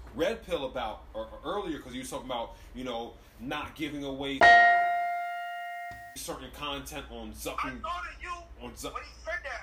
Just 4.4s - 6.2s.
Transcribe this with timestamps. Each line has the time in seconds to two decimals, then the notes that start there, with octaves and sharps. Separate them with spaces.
4.41 F5 A#6